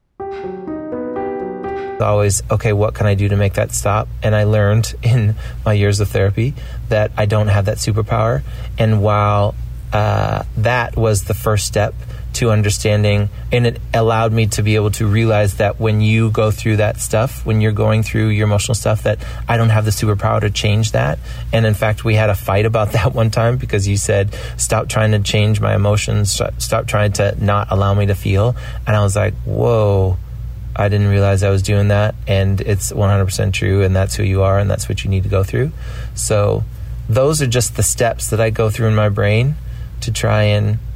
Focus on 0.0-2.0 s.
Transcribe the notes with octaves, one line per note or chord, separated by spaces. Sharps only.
G4
F#3
D#4
B3
G4
F#3
G4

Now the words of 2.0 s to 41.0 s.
always okay what can I do to make that stop? And I learned in my years of therapy that I don't have that superpower. And while uh, that was the first step to understanding and it allowed me to be able to realize that when you go through that stuff when you're going through your emotional stuff that i don't have the superpower to change that. And in fact we had a fight about that one time because you said stop trying to change my emotions. Stop, stop trying to not allow me to feel. And i was like whoa I didn't realize I was doing that, and it's 100% true, and that's who you are, and that's what you need to go through. So, those are just the steps that I go through in my brain to try and